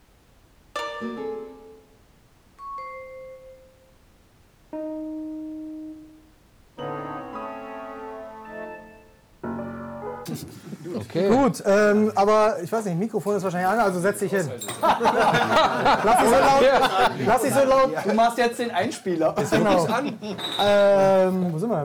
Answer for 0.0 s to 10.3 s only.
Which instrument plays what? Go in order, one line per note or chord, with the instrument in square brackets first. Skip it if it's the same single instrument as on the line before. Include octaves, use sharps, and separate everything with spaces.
[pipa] A#4 D5
[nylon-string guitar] F#3 A#3 F#4
C4 G#4 A4
[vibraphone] C#6
C5
[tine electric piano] D#4
[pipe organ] A2 D#4 [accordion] D3 [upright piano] B3 F#7 [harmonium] C4 C#5
[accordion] A3 [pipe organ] C#4 [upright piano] B5 D#6
[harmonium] F3 D#4 A4 [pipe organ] A5
[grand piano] F#1
[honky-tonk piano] D5
G#4 B4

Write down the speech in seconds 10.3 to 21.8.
Okay. Gut, ähm, aber ich weiß nicht, Mikrofon ist wahrscheinlich an, also setz dich hin. Lass dich so laut. Lass dich so laut. Du machst jetzt den Einspieler. Genau. Ähm, wo sind wir?